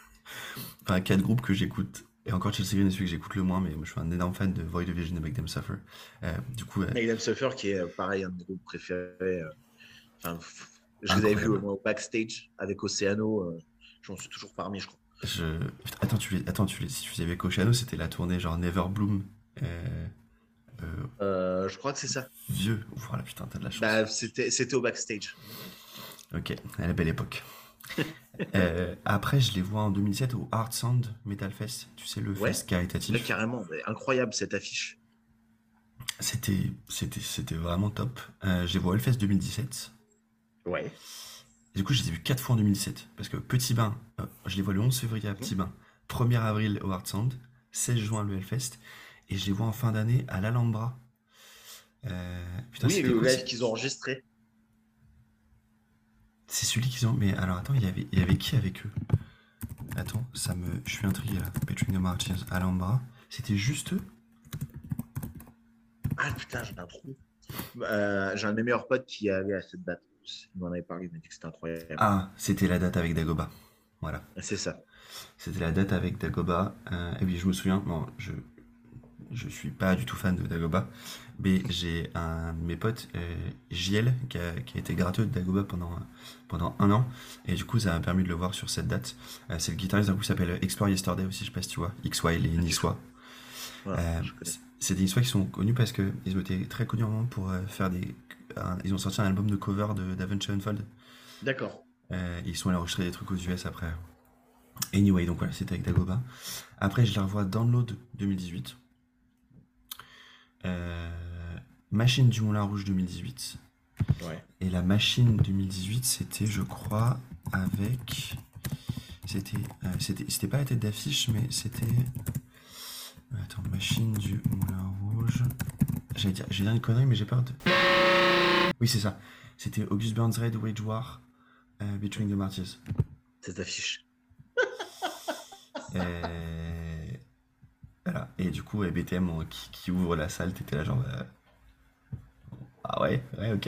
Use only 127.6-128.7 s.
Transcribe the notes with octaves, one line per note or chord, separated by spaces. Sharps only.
F3 C#5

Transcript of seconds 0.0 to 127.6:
enfin, quatre groupes que j'écoute. Et encore Chelsea Green est celui que j'écoute le moins, mais je suis un énorme fan de Void of Vision et Make Them Suffer. Euh, du coup, euh, Make Them Suffer, qui est euh, pareil, un de mes groupes préférés. euh, Enfin, je les avais vus Incroyable. au, au backstage avec Oceano. J'en suis toujours parmi, je crois. je... Attends, tu les... attends tu les... si tu faisais avec Oceano, c'était la tournée genre Never Bloom. Je crois que c'est ça. vieux. Voilà, putain, t'as de la chance. Bah, c'était au backstage. Ok, à la belle époque. Euh, après, je les vois en 2007 au Art Sound Metal Fest. Tu sais, le Ouais. fest caritatif. Là, carrément, incroyable cette affiche. C'était, c'était, c'était vraiment top. Euh, je les vois au Hellfest 2017. Ouais. Et du coup, je les ai vus 4 fois en 2017. Parce que Petit Bain, euh, je les vois le 11 février à Petit Bain, 1er avril au Art Sound, 16 juin le Hellfest, et je les vois en fin d'année à l'Alhambra. Euh, putain, oui, le live qu'ils ont enregistré. C'est celui qu'ils ont. Mais alors attends, il y avait, il y avait qui avec eux? Attends, ça me. Je suis intrigué là. Between the Marches, Alhambra. C'était juste eux? Ah putain, j'ai un trou. Euh, j'ai un de mes meilleurs potes qui allé à cette date. Il m'en avait parlé, il m'a dit que c'était incroyable. Ah, c'était la date avec Dagoba. Voilà. C'est ça. C'était la date avec Dagoba. Euh, et oui, je me souviens. Bon, je. Je suis pas du tout fan de Dagoba, mais j'ai un de mes potes, euh, JL, qui a, qui a été gratteux de Dagoba pendant, pendant un an, et du coup ça m'a permis de le voir sur cette date. Euh, c'est le guitariste d'un coup qui s'appelle Explore Yesterday aussi, je sais pas si tu vois, XY, les Niçois. Voilà, Euh, c'est des Niçois qui sont connus parce qu'ils ont été très connus en moment pour euh, faire des. un- ils ont sorti un album de cover de Sevenfold. D'accord. Euh, ils sont allés enregistrer des trucs aux US après. Anyway, donc voilà, c'était avec Dagoba. Après, je la revois Download 2018. Euh, Machine du Moulin Rouge 2018. Ouais. Et la Machine 2018, c'était, je crois, avec. C'était. euh, c'était, c'était pas la tête d'affiche, mais c'était. Attends, Machine du Moulin Rouge. J'allais dire, j'ai une connerie, mais j'ai peur de.